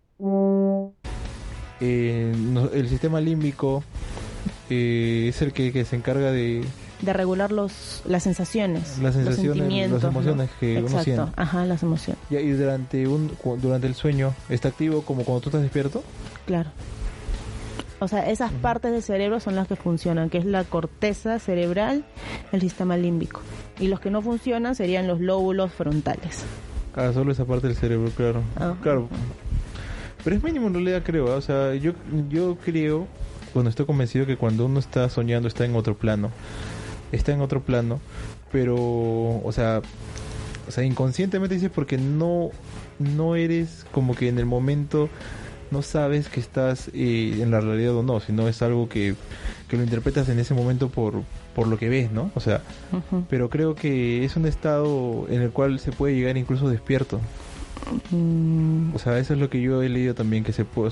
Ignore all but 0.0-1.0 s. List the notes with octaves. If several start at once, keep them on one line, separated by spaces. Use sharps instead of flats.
G3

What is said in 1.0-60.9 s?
eh, no- el sistema límbico eh, es el que, que se encarga de de regular los las sensaciones, Las los sensaciones, sentimientos, las emociones ¿no? que uno siente. Ajá, las emociones, ya, y durante un durante el sueño está activo como cuando tú estás despierto. claro. O sea, esas partes del cerebro son las que funcionan, que es la corteza cerebral, el sistema límbico. Y los que no funcionan serían los lóbulos frontales. Ah, solo esa parte del cerebro, claro. Ah. Claro. Pero es mínimo en realidad creo, ¿ah? o sea, yo yo creo, bueno, estoy convencido que cuando uno está soñando está en otro plano. Está en otro plano, pero o sea, o sea, inconscientemente dices porque no no eres como que en el momento no sabes que estás eh, en la realidad o no, sino es algo que, que lo interpretas en ese momento por, por lo que ves, ¿no? O sea, pero creo que es un estado en el cual se puede llegar incluso despierto. Mm, O sea, eso es lo que yo he leído también, que se puede, o